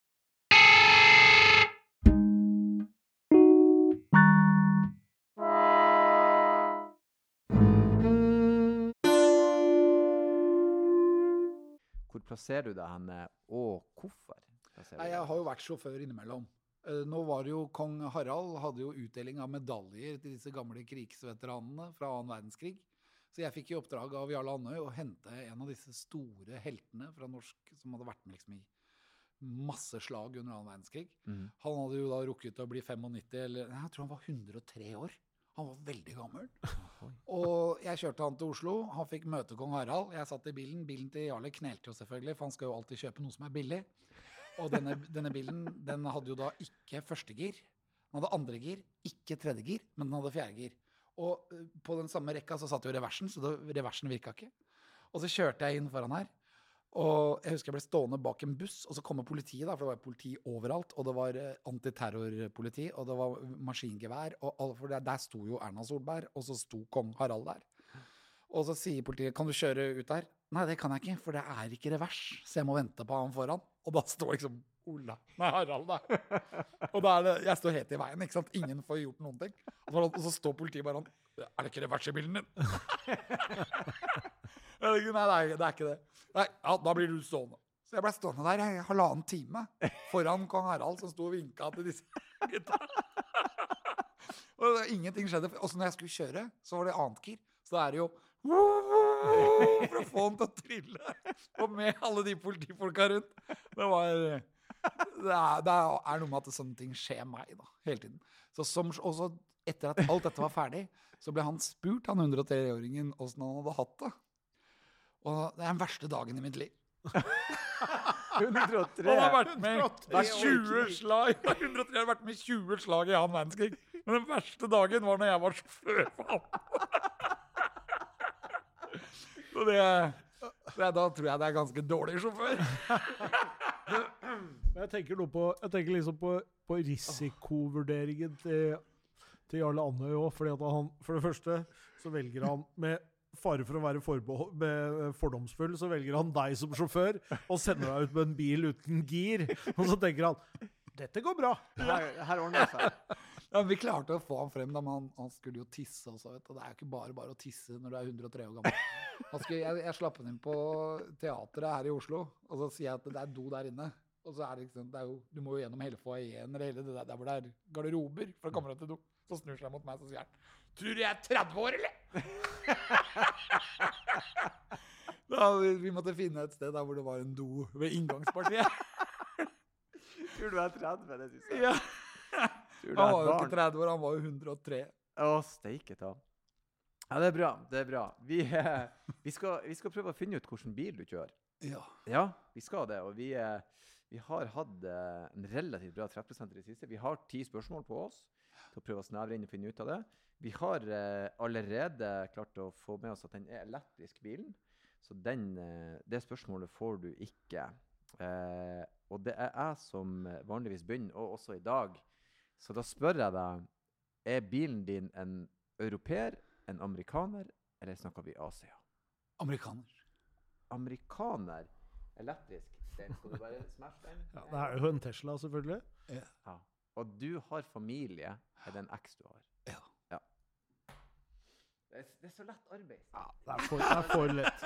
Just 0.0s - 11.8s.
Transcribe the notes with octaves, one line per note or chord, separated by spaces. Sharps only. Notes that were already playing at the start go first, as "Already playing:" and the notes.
G#4 A4
G#3 D#4
D#4 F#4
D#3 G3 A#5 C#6 F#6 A6
G#3 D#4 F4 D#5 E5 B5
A1 G#2
A#3
D4 F4